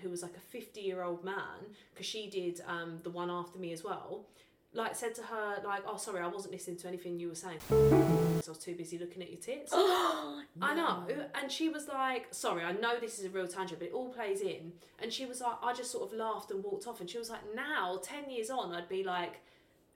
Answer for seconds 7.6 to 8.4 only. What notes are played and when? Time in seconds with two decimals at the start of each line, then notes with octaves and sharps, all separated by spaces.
7.70 C#2 A4
7.91 D#4 E4 F#4 G4 E5 G#5
8.08 E3 A4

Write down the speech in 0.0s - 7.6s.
who was like a 50 year old man, because she did um, the one after me as well, like said to her like, "Oh, sorry, I wasn't listening to anything you were saying,